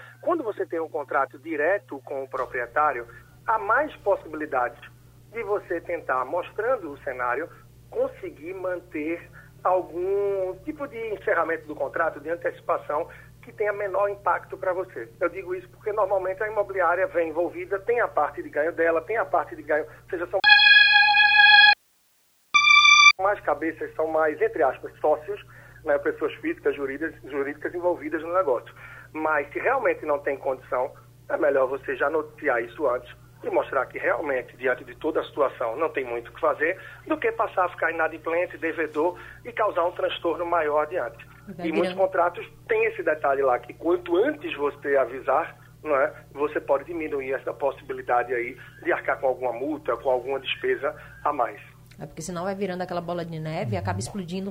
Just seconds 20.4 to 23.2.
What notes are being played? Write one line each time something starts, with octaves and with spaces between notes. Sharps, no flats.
G#5
D6